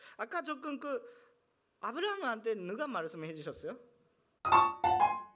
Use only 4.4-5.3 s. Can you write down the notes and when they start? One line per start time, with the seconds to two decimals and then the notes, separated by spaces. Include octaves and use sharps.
4.45 D#6
4.52 A5 C#6
4.84 F#5 A5
5.00 G#5 C6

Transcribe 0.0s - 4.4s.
아까 조금 그 아브라함한테 누가 말씀해 주셨어요?